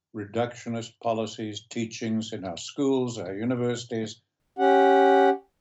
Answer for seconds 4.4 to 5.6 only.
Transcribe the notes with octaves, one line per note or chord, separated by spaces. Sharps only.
C#4 G4 F#5